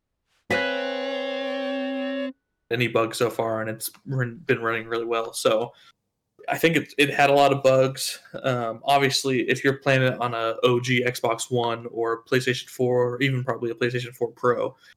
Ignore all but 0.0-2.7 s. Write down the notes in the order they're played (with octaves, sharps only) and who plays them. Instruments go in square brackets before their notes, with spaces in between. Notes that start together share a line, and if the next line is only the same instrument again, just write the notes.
[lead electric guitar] C4 [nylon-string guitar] B4 F5 G#5 [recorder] C#5 [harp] F#6 B6